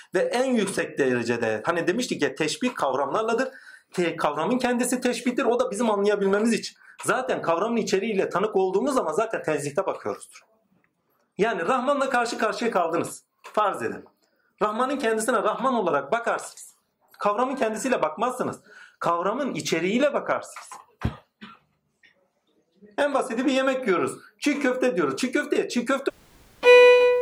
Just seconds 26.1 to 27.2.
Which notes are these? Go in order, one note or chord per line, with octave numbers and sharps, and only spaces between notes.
B4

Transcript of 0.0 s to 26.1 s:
Ve en yüksek derecede hani demiştik ya teşbih kavramlarladır. Kavramın kendisi teşbihtir. O da bizim anlayabilmemiz için. Zaten kavramın içeriğiyle tanık olduğumuz zaman zaten tenzihte bakıyoruzdur. Yani Rahman'la karşı karşıya kaldınız. Farz edin. Rahman'ın kendisine Rahman olarak bakarsınız. Kavramın kendisiyle bakmazsınız. Kavramın içeriğiyle bakarsınız. En basiti bir yemek yiyoruz. Çiğ köfte diyoruz. Çiğ köfteye çiğ köfte